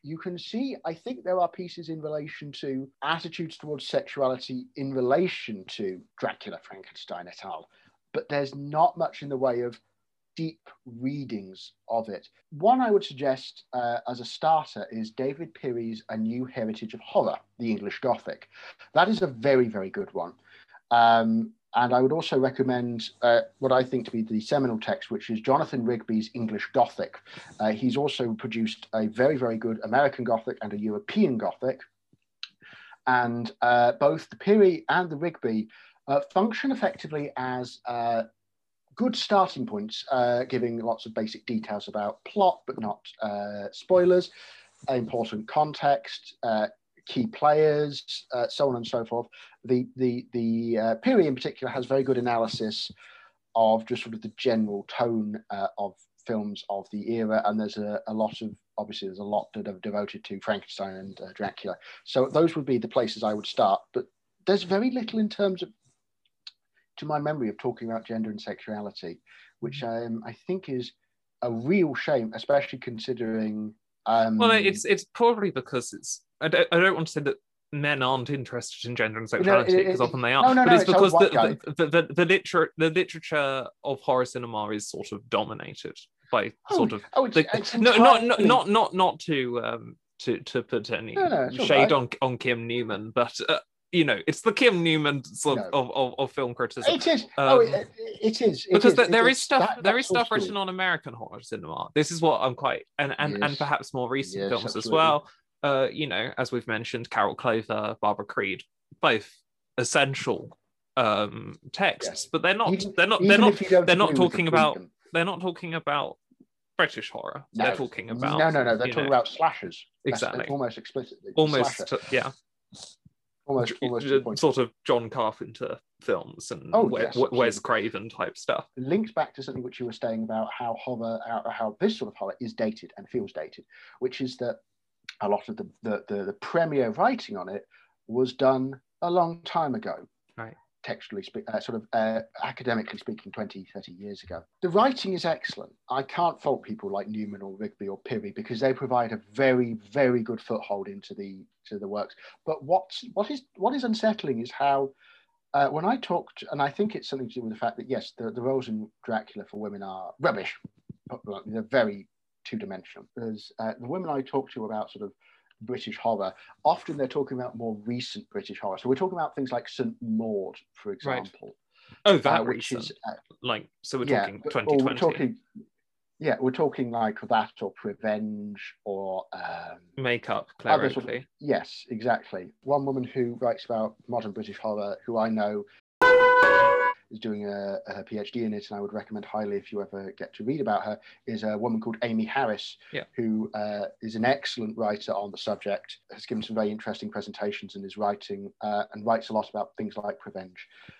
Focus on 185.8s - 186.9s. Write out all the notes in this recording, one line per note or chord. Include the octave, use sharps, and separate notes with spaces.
B4
C#5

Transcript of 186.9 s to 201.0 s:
is doing a, a PhD in it, and I would recommend highly if you ever get to read about her, is a woman called Amy Harris, Yeah. who uh, is an excellent writer on the subject, has given some very interesting presentations and is writing uh, and writes a lot about things like Revenge.